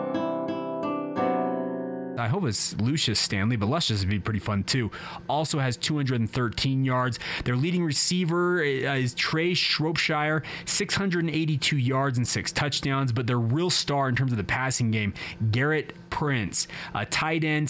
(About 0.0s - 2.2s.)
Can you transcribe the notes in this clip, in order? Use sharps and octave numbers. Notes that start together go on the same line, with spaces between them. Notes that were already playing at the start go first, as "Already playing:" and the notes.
Already playing: C3 E3 G3 B3 D4
E4
E4
D4
C3 F#3 B3 D4 E4